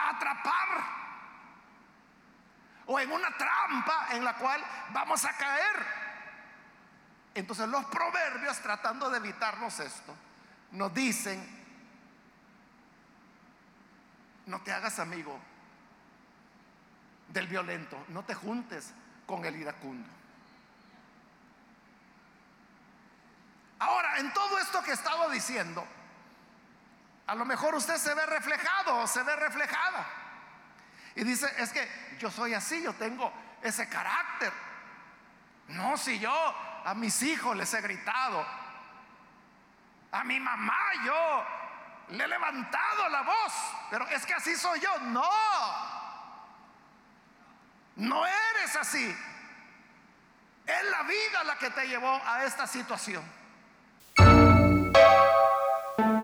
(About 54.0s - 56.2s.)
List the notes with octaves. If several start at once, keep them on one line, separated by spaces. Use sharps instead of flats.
A#1 F#2 D4 E6 C#7
C#5 E5 G5 C#6 D#6
A3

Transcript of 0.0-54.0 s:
a atrapar. O en una trampa en la cual vamos a caer. Entonces los proverbios, tratando de evitarnos esto, nos dicen no te hagas amigo del violento, no te juntes con el iracundo. Ahora, en todo esto que he estado diciendo, a lo mejor usted se ve reflejado o se ve reflejada. Y dice, es que yo soy así, yo tengo ese carácter. No, si yo a mis hijos les he gritado, a mi mamá yo le he levantado la voz, pero es que así soy yo. No, no eres así. Es la vida la que te llevó a esta situación.